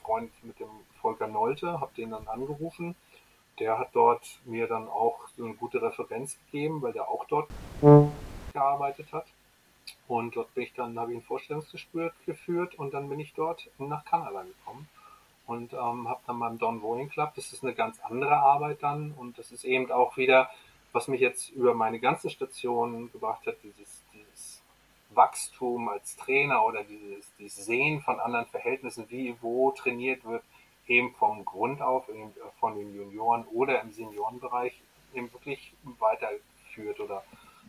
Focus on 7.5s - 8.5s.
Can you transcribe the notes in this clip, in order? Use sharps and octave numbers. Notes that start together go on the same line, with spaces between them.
D3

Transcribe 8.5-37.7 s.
gearbeitet hat. Und dort bin ich dann, habe ich ein Vorstellungsgespräch geführt und dann bin ich dort nach Kanada gekommen und ähm, habe dann beim Don Rowing Club, das ist eine ganz andere Arbeit dann und das ist eben auch wieder, was mich jetzt über meine ganzen Stationen gebracht hat, dieses Wachstum als Trainer oder dieses, dieses Sehen von anderen Verhältnissen, wie wo trainiert wird, eben vom Grund auf, eben von den Junioren oder im Seniorenbereich eben wirklich weiterführt oder